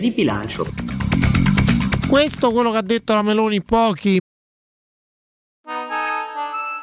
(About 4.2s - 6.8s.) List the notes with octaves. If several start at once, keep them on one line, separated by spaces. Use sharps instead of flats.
B3 D#4
D#4 A4 G#5
D4
E6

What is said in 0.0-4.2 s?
di bilancio. Questo quello che ha detto la Meloni pochi